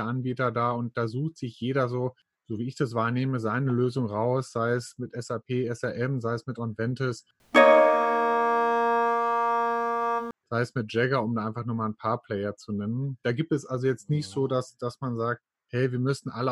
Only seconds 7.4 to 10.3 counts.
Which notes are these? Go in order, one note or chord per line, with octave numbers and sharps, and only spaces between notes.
A#3 D#4 C#5 D#5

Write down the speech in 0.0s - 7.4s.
Anbieter da und da sucht sich jeder so, so wie ich das wahrnehme, seine Lösung raus, sei es mit SAP, SRM, sei es mit OnVentis,